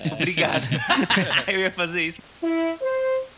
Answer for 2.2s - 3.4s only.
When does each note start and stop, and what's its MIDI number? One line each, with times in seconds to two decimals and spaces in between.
2.43 2.72 64
2.81 3.18 72